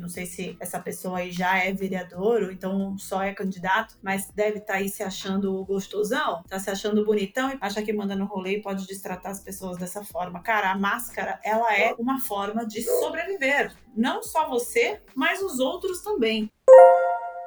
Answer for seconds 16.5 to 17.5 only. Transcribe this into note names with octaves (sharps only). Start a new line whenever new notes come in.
C5
A#5
F5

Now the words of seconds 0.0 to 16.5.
Não sei se essa pessoa aí já é vereador ou então só é candidato, mas deve estar tá aí se achando gostosão, tá se achando bonitão e acha que manda no rolê e pode destratar as pessoas dessa forma. Cara, a máscara, ela é uma forma de sobreviver. Não só você, mas os outros também.